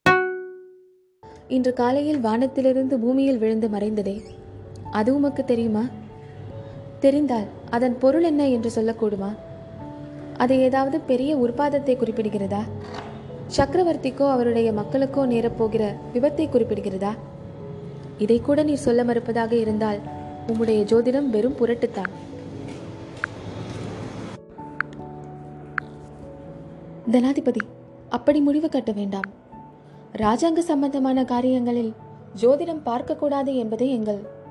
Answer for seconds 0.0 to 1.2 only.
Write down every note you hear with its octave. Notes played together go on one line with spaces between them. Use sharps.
F#4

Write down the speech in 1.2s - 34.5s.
இன்று காலையில் வானத்திலிருந்து பூமியில் விழுந்து மறைந்ததே. அது உமக்கு தெரியுமா? தெரிந்தால் அதன் பொருள் என்ன என்று சொல்லக்கூடுமா? அது ஏதாவது பெரிய உற்பாதத்தை குறிப்பிடுகிறதா? சக்கரவர்த்திக்கோ அவருடைய மக்களுக்கோ நேரப்போகிற விபத்தை குறிப்பிடுகிறதா? இதை கூட நீர் சொல்ல மறுப்பதாக இருந்தால் உம்முடைய ஜோதிடம் வெறும் புரட்டுத்தான். தனாதிபதி அப்படி முடிவு கட்ட வேண்டாம். ராஜாங்க சம்பந்தமான காரியங்களில் ஜோதிடம் பார்க்கக்கூடாது என்பதே எங்கள்